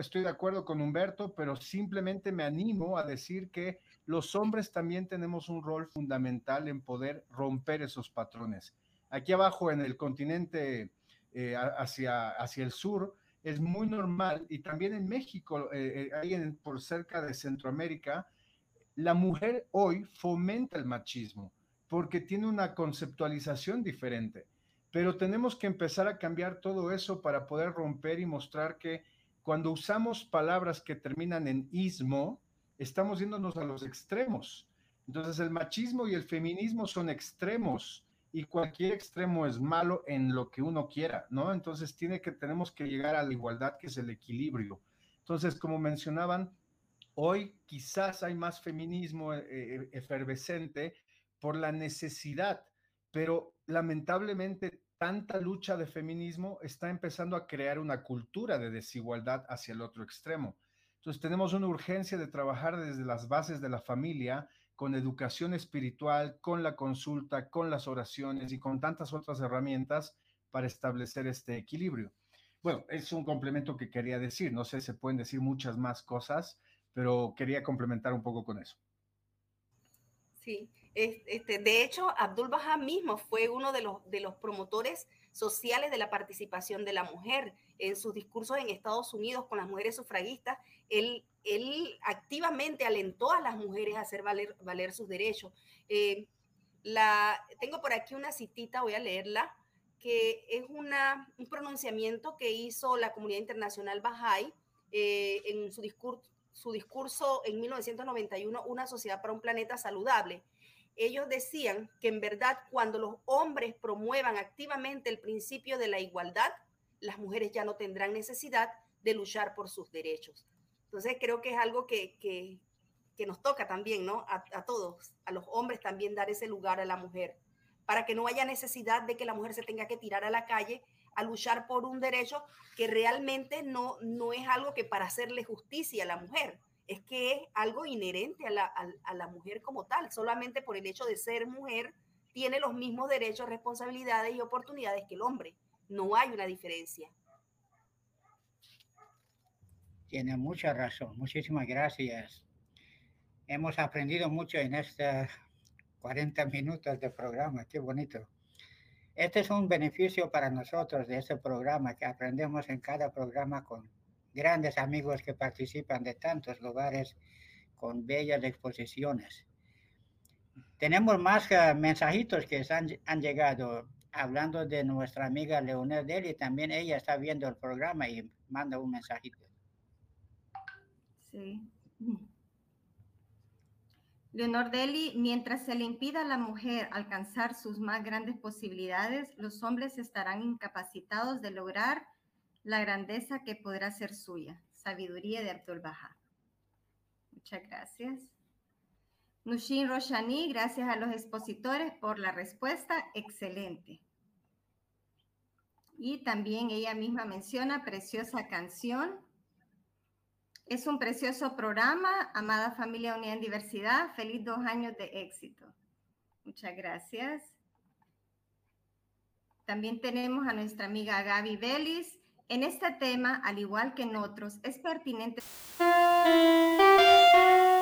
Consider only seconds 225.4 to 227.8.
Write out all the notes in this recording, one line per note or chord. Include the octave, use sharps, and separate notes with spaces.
F4
E4
G4
F5
F#4